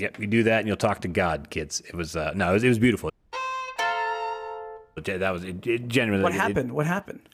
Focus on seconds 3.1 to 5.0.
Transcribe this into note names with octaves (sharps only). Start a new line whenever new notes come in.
C5
A4 C5 F5 A#5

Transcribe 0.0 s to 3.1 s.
Yep. You do that and you'll talk to God, kids. It was uh, no, it was, it was beautiful.